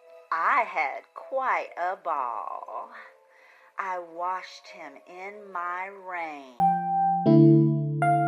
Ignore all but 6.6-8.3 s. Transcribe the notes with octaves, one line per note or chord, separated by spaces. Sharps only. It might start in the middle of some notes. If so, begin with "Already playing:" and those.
Already playing: F3 G5
D3 A3 E4
F5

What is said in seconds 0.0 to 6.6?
I had quite a ball. I washed him in my rain